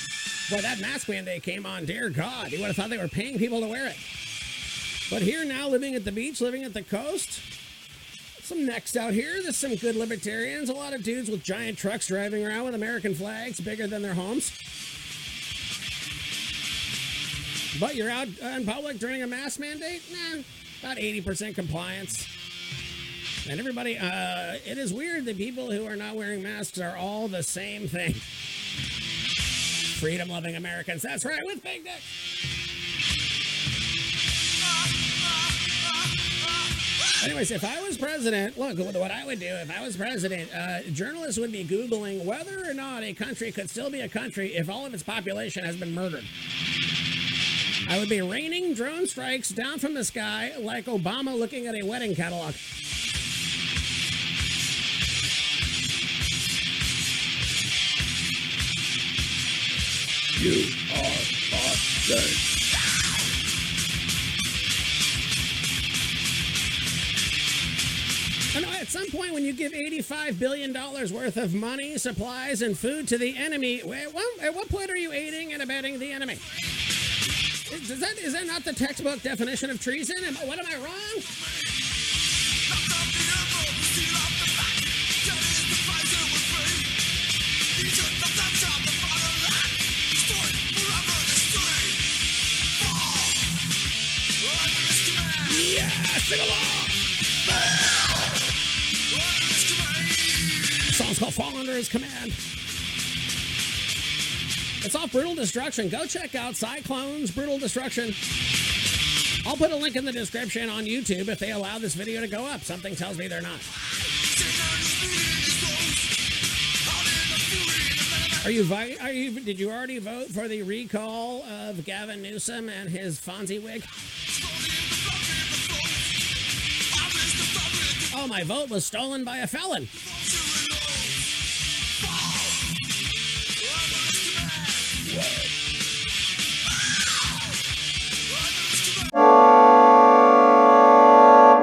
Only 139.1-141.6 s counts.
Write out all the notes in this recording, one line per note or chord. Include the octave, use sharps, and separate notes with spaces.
A3 B3 D4 C#5 D5 F5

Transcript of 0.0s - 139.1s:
Boy, that mask mandate came on. Dear God, you would have thought they were paying people to wear it. But here now, living at the beach, living at the coast, some necks out here. There's some good libertarians. A lot of dudes with giant trucks driving around with American flags bigger than their homes. But you're out in public during a mask mandate? Nah, about 80% compliance. And everybody, uh, it is weird that people who are not wearing masks are all the same thing. Freedom loving Americans. That's right, with Big Dick. Anyways, if I was president, look, what I would do if I was president, uh, journalists would be Googling whether or not a country could still be a country if all of its population has been murdered. I would be raining drone strikes down from the sky like Obama looking at a wedding catalog. You are awesome. At some point when you give $85 billion worth of money, supplies, and food to the enemy, at what, at what point are you aiding and abetting the enemy? Is, does that, is that not the textbook definition of treason? Am, what am I wrong? Sing along. song's called Fall Under His Command. It's off Brutal Destruction. Go check out Cyclones Brutal Destruction. I'll put a link in the description on YouTube if they allow this video to go up. Something tells me they're not. Are you, are you did you already vote for the recall of Gavin Newsom and his Fonzie wig? Oh, my vote was stolen by a felon.